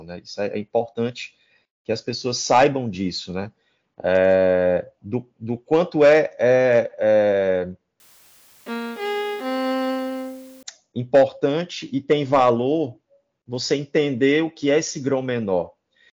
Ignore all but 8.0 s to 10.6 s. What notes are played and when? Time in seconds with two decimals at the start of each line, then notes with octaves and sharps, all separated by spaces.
8.67 A#3
9.00 G#4
9.44 C4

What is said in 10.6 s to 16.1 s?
importante e tem valor você entender o que é esse grão menor.